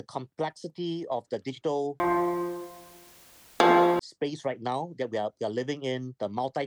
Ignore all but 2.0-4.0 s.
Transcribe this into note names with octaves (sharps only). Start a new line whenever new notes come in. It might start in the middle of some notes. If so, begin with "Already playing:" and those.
Already playing: F3
F3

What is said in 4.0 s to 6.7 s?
space right now that we are, we are living in, the multi